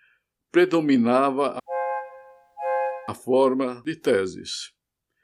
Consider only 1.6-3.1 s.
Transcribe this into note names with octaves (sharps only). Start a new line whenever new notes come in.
C5 F5 G#5
C5 F5 G#5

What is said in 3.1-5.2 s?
a forma de teses.